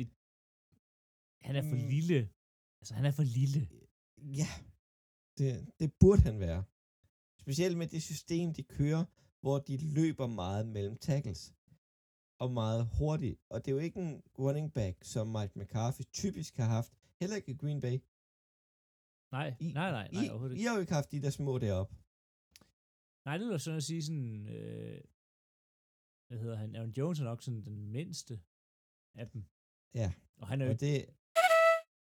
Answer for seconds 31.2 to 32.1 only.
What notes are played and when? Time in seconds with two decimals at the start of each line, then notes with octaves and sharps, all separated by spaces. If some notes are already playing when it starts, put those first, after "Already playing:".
31.36 E5
31.43 F#5
31.49 E5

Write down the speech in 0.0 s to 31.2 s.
Han er for mm. lille. Altså, han er for lille. Ja, det, det burde han være. Specielt med det system, de kører, hvor de løber meget mellem tackles og meget hurtigt. Og det er jo ikke en running back, som Mike McCarthy typisk har haft. Heller ikke i Green Bay. Nej, I, nej, nej, nej, I, overhovedet ikke. I har jo ikke haft de der små deroppe. Nej, det er sådan at sige sådan, øh, hvad hedder han, Aaron Jones er nok sådan den mindste af dem. Ja. Og han er jo og det,